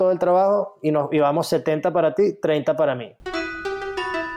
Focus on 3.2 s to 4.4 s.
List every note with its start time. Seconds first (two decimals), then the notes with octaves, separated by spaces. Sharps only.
3.26 F#4
3.33 E4 D#6 F#6 B6 D#7
3.65 G4
3.81 G4
3.97 F#4 B5 D#6 A6
4.14 E4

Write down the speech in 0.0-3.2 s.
todo el trabajo y, nos, y vamos 70 para ti, 30 para mí.